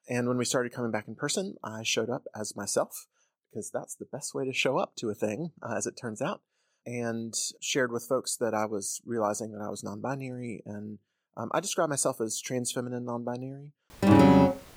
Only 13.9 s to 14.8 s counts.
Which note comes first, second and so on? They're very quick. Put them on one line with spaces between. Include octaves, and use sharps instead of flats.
G3 G#2 C#3 F2 F#3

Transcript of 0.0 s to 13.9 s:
And when we started coming back in person, I showed up as myself because that's the best way to show up to a thing, uh, as it turns out, and shared with folks that I was realizing that I was non-binary. And um, I describe myself as trans feminine non-binary.